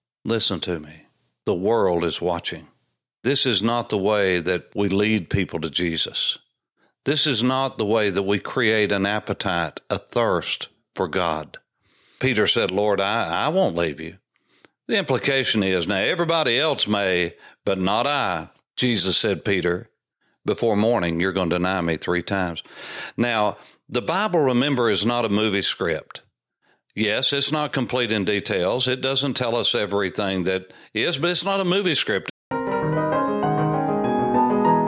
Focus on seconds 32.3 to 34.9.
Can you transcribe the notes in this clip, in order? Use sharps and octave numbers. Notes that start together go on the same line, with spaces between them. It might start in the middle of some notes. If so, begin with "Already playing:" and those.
C4 A#4
G3 A#4
D#3
D#4 B4
C#4 C5
G#3
D#3 F#5
D#3
C#4 G5
G#3
B2 G#5
B2
B3 A5
G#3
E3 A#5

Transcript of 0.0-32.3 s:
Listen to me. The world is watching. This is not the way that we lead people to Jesus. This is not the way that we create an appetite, a thirst for God. Peter said, Lord, I, I won't leave you. The implication is now everybody else may, but not I. Jesus said, Peter, before morning, you're going to deny me three times. Now, the Bible, remember, is not a movie script. Yes, it's not complete in details. It doesn't tell us everything that is, but it's not a movie script.